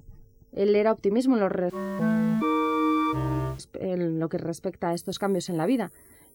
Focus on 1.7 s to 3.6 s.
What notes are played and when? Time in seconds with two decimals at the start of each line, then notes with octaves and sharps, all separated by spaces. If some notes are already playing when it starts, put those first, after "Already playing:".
1.71 G3 F#4
1.99 E3 A3
2.42 D#4 A#4 D6
3.13 C2 C3